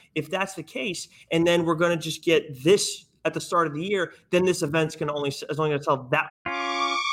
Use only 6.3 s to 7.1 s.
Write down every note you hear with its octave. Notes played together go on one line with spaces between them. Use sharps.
C#4 F4 C#6 D6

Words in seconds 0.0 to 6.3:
If that's the case, and then we're going to just get this at the start of the year, then this event's going to only is only going to sell that